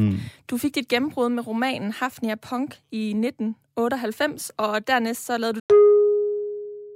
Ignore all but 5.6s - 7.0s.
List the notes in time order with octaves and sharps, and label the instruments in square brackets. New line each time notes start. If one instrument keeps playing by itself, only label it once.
[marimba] G#4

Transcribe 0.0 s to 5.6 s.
Mm. Du fik dit gennembrud med romanen Hafnia Punk i 1998, og dernæst så lavede du